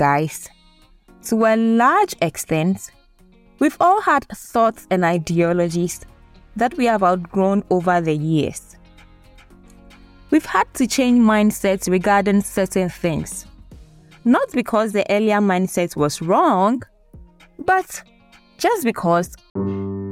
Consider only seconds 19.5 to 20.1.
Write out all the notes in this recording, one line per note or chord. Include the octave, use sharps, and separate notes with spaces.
G2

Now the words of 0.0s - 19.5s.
guys. To a large extent, we've all had thoughts and ideologies that we have outgrown over the years. We've had to change mindsets regarding certain things. Not because the earlier mindset was wrong, but just because